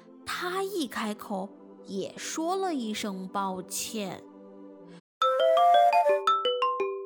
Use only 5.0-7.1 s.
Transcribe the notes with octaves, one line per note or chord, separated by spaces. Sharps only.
C5 E6
C5 E5
F5 D6
D5
F5 A5
D5
G4
E6
B4
C6
G4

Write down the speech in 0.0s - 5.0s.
他一开口也说了一声抱歉